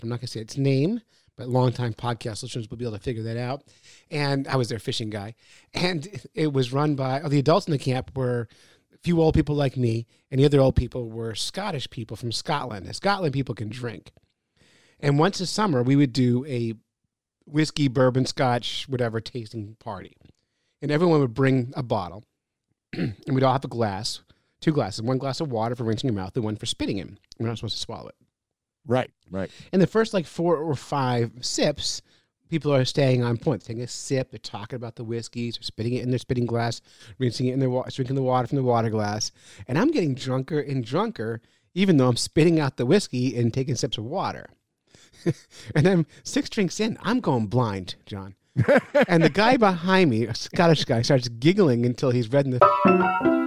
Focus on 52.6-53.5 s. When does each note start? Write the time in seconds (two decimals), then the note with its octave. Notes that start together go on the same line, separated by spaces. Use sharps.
52.61 D5 B5 C#6 D#6 E6
52.85 F#3 F4 E6 E7
53.00 F#5 A#5 F6
53.20 C4 E4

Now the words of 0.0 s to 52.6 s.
I'm not going to say its name, but longtime podcast listeners will be able to figure that out. And I was their fishing guy. And it was run by oh, the adults in the camp were a few old people like me, and the other old people were Scottish people from Scotland. And Scotland people can drink. And once a summer, we would do a whiskey, bourbon, scotch, whatever tasting party. And everyone would bring a bottle, and we'd all have a glass, two glasses, one glass of water for rinsing your mouth, and one for spitting in. We're not supposed to swallow it. Right, right. And the first like four or five sips, people are staying on point. They're Taking a sip, they're talking about the whiskeys, they're spitting it in their spitting glass, rinsing it in their water, drinking the water from the water glass. And I'm getting drunker and drunker, even though I'm spitting out the whiskey and taking sips of water. and then six drinks in, I'm going blind, John. and the guy behind me, a Scottish guy, starts giggling until he's red in the